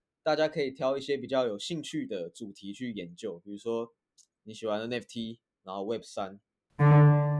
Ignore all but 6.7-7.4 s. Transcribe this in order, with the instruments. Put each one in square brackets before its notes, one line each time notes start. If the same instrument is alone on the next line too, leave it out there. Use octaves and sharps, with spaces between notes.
[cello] D3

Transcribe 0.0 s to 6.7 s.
大家可以挑一些比较有兴趣的主题去研究，比如说 你喜欢的 NFT，然后 Web 三，